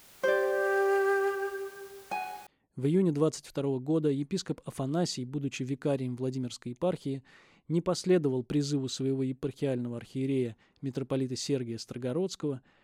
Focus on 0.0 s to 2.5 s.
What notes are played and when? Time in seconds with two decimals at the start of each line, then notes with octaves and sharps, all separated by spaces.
0.23 G4 C5 D5
2.11 F#5 G#5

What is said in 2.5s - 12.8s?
В июне 22 года епископ Афанасий, будучи викарием Владимирской епархии, не последовал призыву своего епархиального архиерея митрополита Сергия Строгородского